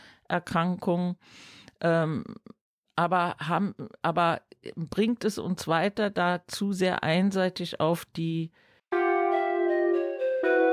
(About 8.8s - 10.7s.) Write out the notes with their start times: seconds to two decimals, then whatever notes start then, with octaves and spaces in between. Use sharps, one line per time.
8.92 F4 G4 F#5
9.30 E5
9.67 D#5
9.93 C#5
10.18 C5
10.43 E4 F#4 B4